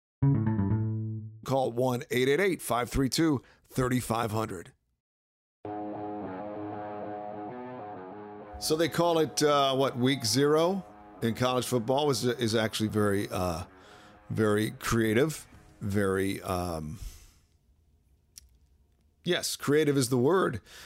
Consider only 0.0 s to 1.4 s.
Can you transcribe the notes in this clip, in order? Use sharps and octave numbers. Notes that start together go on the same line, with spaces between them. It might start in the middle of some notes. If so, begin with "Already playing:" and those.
C#3
A2
A2
G2
A2